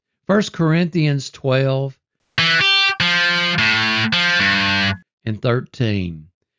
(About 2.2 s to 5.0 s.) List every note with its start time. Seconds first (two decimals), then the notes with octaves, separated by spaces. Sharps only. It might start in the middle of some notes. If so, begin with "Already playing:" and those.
2.39 E3
2.61 G4
3.01 F3
3.58 A2
4.13 F3
4.39 G2